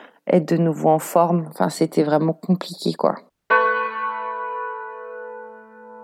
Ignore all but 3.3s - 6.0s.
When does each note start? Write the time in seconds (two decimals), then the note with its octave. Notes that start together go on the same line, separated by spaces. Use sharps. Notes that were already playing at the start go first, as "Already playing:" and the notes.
3.50 A3 B4 C#6